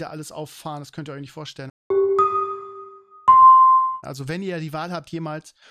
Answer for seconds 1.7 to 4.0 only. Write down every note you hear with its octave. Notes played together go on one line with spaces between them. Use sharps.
G4
D#6
C6